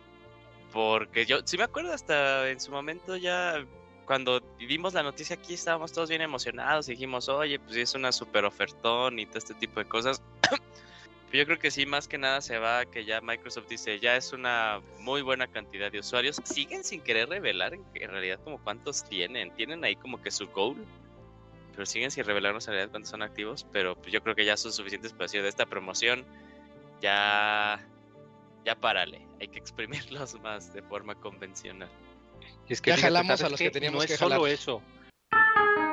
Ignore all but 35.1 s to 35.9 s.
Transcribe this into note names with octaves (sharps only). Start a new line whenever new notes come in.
A4
G#4
D#4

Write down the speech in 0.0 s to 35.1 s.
Porque yo sí me acuerdo hasta en su momento ya cuando vimos la noticia aquí estábamos todos bien emocionados y dijimos, oye, pues es una super ofertón y todo este tipo de cosas. Yo creo que sí, más que nada se va que ya Microsoft dice, ya es una muy buena cantidad de usuarios. Siguen sin querer revelar en, realidad como cuántos tienen. Tienen ahí como que su goal, pero siguen sin revelarnos en realidad cuántos son activos. Pero pues yo creo que ya son suficientes para decir de esta promoción. Ya, ya párale. Hay que exprimirlos más de forma convencional. Y es que ya jalamos a los que, teníamos no es solo eso.